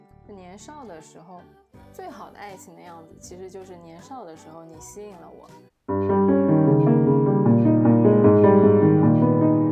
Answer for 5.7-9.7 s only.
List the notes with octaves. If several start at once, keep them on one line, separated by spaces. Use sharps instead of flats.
G2
G3
C#4
D#3
C#3
A#3
C#3
G3
A#2
D#4
A#2
G#3
G#2
G3
G#2
D#3
A#2
B3
D#4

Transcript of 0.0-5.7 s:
年少的时候，最好的爱情的样子，其实就是年少的时候你吸引了我，